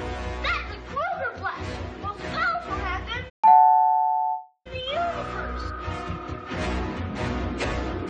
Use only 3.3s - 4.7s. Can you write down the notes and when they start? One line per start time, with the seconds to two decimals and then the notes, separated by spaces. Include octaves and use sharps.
3.44 F#5 A5